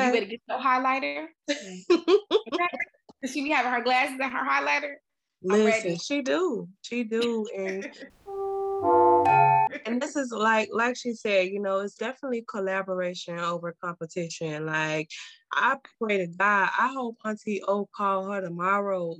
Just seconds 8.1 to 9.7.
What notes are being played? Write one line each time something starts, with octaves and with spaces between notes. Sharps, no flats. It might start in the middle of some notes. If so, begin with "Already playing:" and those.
G4
G2 F4
C#3 F5 G5 A5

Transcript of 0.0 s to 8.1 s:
And you better get your highlighter. She be having her glasses and her highlighter? Listen, she do, she do, and